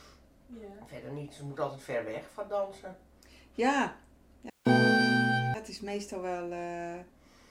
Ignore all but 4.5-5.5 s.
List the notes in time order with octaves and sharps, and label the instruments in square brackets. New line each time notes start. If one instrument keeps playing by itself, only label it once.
[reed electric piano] B2 A3 B3 [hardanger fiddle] G5